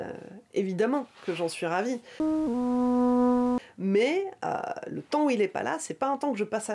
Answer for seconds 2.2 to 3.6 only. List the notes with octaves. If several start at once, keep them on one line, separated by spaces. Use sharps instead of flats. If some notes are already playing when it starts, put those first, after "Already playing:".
Already playing: D#4
A#3
B3